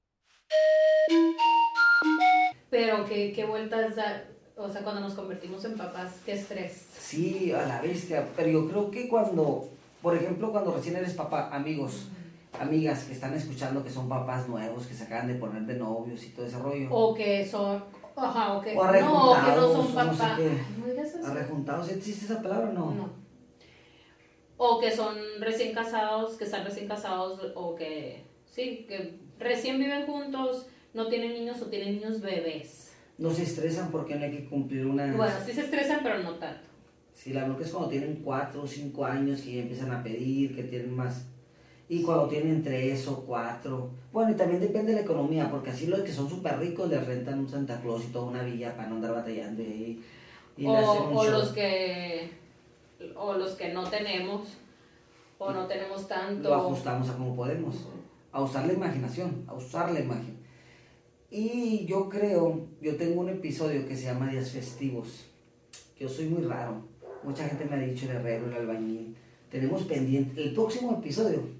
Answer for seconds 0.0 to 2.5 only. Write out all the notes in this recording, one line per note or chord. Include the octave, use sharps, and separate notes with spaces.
D#5
E4
A#5
F6
D#4
F#5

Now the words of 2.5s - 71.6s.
Pero qué, qué vueltas da, o sea, cuando nos convertimos en papás, qué estrés. Sí, a la bestia. Pero yo creo que cuando, por ejemplo, cuando recién eres papá, amigos, amigas que están escuchando que son papás nuevos, que se acaban de poner de novios y todo ese rollo. O que son, ajá, o que, O no, que no son o no sé papás. no digas eso. ¿Arrejuntados? ¿Existe esa palabra o no? No. O que son recién casados, que están recién casados, o que, sí, que recién viven juntos, no tienen niños o tienen niños bebés. No se estresan porque no hay que cumplir una... Bueno, sí se estresan, pero no tanto. Sí, la bronca es cuando tienen 4 o 5 años ya empiezan a pedir, que tienen más. Y cuando tienen 3 o 4. Bueno, y también depende de la economía, porque así los que son súper ricos les rentan un Santa Claus y toda una villa para no andar batallando y. Y O, o los que, o los que no tenemos, o no tenemos tanto. Lo ajustamos a como podemos. A usar la imaginación, a usar la imagen. Y yo creo, yo tengo un episodio que se llama Días Festivos. Yo soy muy raro. Mucha gente me ha dicho el herrero, el albañil. Tenemos pendiente, el próximo episodio,